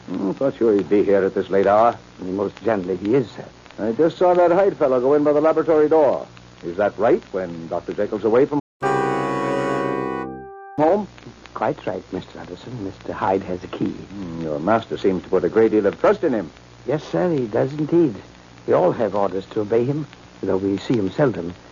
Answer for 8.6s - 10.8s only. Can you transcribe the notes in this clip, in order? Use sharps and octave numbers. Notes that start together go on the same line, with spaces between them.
C2 C#3 F#4 G4 B4